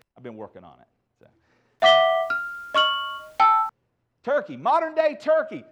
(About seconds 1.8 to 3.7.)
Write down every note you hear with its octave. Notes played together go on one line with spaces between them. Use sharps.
E5 F#5 D6 B6 G7
F6
D#5 C#6 F6 F#7
G5 A5 E6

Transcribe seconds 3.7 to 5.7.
Turkey, modern day Turkey.